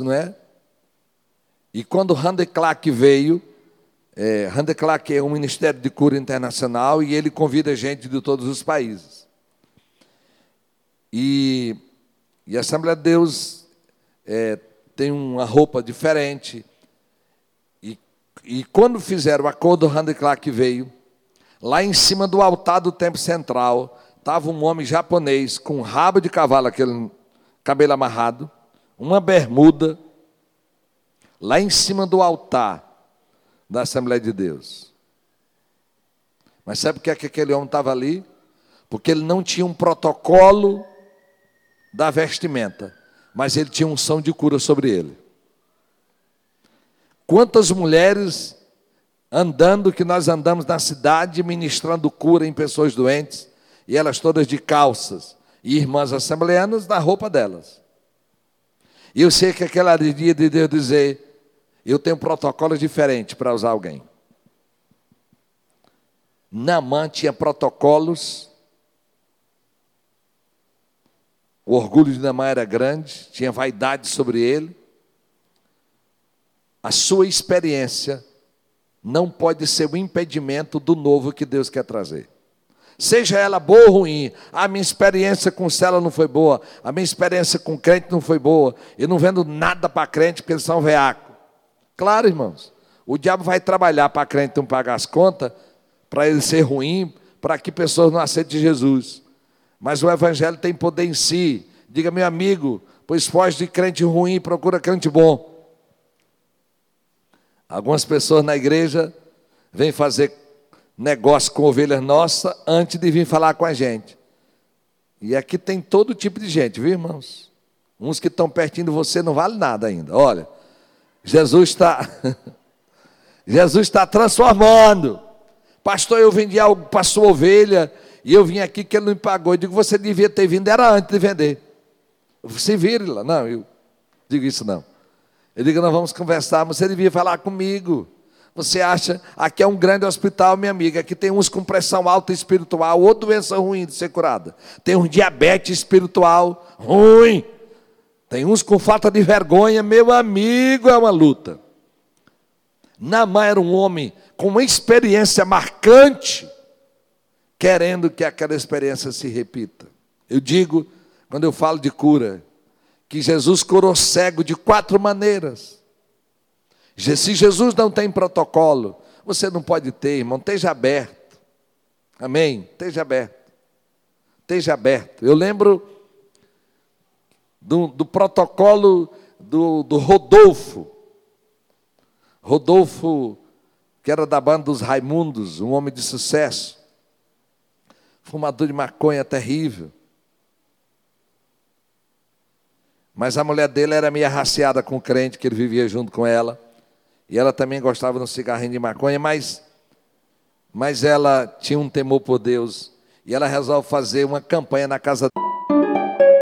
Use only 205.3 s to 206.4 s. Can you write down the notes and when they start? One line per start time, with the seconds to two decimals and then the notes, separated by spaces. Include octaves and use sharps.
205.36 B5
205.70 D4
205.82 G#4
205.95 G5
206.20 C#5